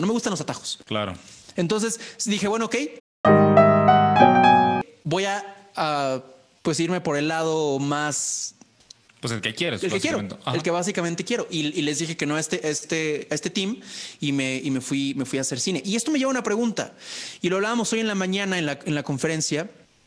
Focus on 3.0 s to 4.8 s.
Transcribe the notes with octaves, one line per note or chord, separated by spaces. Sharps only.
G#2 D#3 G3 D#5
E5
F#5
G#5
B2 F#3 G5
G5
G#5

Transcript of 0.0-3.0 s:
No me gustan los atajos. Claro. Entonces dije, bueno, ok,